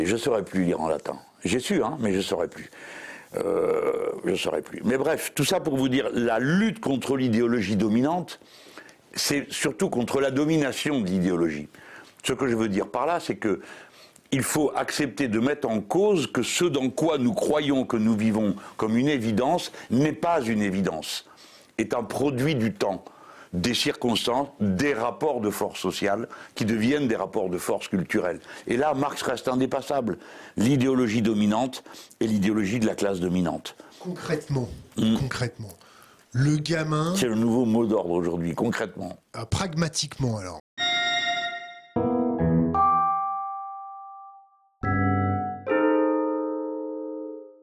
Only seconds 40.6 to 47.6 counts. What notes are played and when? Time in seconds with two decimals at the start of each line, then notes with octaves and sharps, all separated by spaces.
40.79 F5 A#6
41.96 A#3 B3 E4
42.39 E2 E3 G#5
42.74 G5 D6
44.83 G1 G2 C#3 F#5 E6 G#6 B6
45.67 D#4 G#4 A4 C5